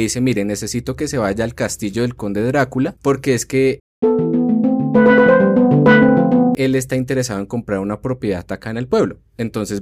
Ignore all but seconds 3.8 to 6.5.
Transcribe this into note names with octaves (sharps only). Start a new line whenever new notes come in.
B3 A4
E3
B3
A3
C4
D3
A3 B4
B4
C4
B4
F3 C5
G3
B3
D3
A3 B4
C4
F3
B3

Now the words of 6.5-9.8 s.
él está interesado en comprar una propiedad acá en el pueblo. Entonces